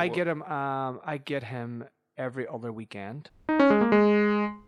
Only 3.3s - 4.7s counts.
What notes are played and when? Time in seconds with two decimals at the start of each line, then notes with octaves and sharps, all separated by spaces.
3.49 D#4
3.60 C#4
3.70 G#3
3.81 A#3
3.92 G#3